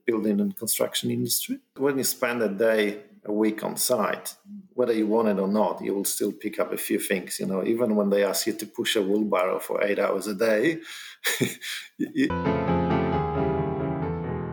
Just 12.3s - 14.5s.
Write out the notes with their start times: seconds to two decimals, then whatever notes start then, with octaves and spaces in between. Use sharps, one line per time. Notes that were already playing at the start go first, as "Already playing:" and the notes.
Already playing: F2 B4
12.45 C#3 F3 A3 A4
12.67 F2 G#4
12.90 C#3 F3 A3 G4
13.12 D#2 G#4
13.35 C#3 E3 G3
13.57 D#2
13.80 C#3 E3 G3
14.02 E2 A4
14.24 B2 G#3